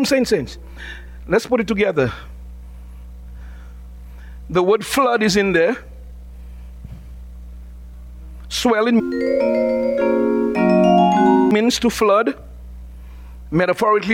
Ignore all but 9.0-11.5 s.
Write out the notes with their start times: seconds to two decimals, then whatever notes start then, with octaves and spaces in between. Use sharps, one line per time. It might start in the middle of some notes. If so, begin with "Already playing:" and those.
Already playing: C4 F4
9.12 A#4
9.21 C5
9.27 C#5
9.40 A#3 F4 D#5
9.55 C5
9.69 C5
9.83 C#5
9.98 A#3 C#4 F4 G#4
10.55 F#3 A#3 C#4 F4 D#5
10.70 D#5
10.84 F5
10.98 G#5
11.12 G#3 C4 F#4 G#5
11.26 A#5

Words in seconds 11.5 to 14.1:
means to flood. Metaphorically,